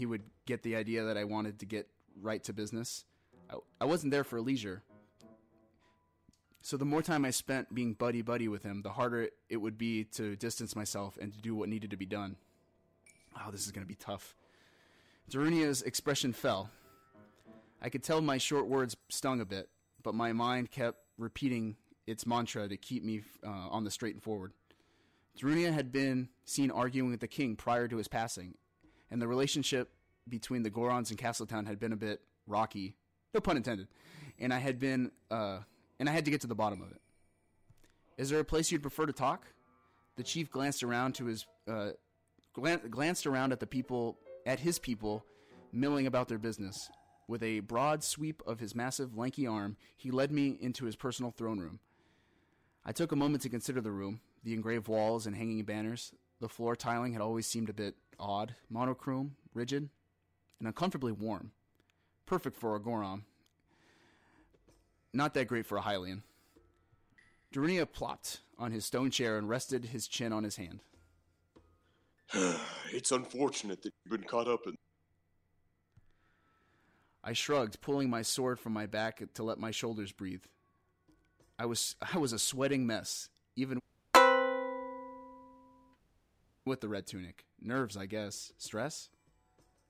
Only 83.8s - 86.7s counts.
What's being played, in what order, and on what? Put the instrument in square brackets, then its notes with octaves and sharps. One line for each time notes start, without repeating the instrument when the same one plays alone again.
[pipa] C4 B4